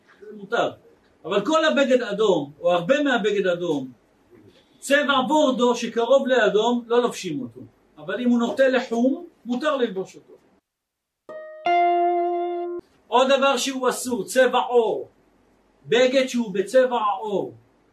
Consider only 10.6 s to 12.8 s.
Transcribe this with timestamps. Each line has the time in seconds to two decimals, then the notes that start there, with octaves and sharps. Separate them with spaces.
11.29 D#5
11.66 F4 F5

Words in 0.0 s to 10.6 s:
זה מותר. אבל כל הבגד אדום, או הרבה מהבגד אדום, צבע בורדו שקרוב לאדום, לא לובשים אותו. אבל אם הוא נוטה לחום, מותר ללבוש אותו.